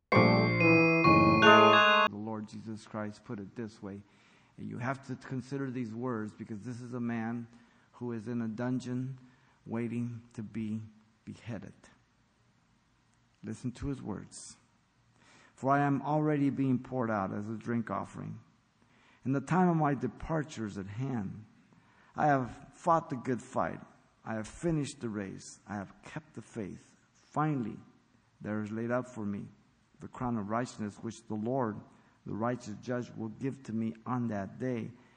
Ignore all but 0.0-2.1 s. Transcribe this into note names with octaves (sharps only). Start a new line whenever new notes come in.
A#1 G3 A3 C5 C#6 D6 C7
E3 E4 D#7
F#1 A2 E3 D#4 C#6
G#3 A3 G#4 F#6 F7
D6 G#6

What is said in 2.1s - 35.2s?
the Lord Jesus Christ, put it this way. And you have to consider these words because this is a man who is in a dungeon waiting to be beheaded. Listen to his words. For I am already being poured out as a drink offering, and the time of my departure is at hand. I have fought the good fight. I have finished the race. I have kept the faith. Finally, there is laid up for me the crown of righteousness, which the Lord, the righteous judge, will give to me on that day,